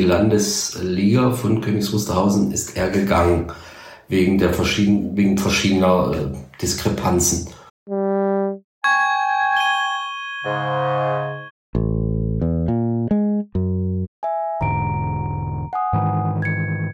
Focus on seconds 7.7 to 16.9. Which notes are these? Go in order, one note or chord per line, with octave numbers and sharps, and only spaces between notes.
G3
G5 G#5 C#6 G#6
D#7 G7
G#2 C#3
A1
E2
A#2
G#3
F#2
E5 G#5
E1 G#2 D3 A#5 D7
F#5 G#5 D#6
G#2 D#3 E3
G#6 C#7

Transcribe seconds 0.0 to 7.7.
Landesliga von Königs Wusterhausen ist er gegangen wegen der verschiedenen, wegen verschiedener äh, Diskrepanzen.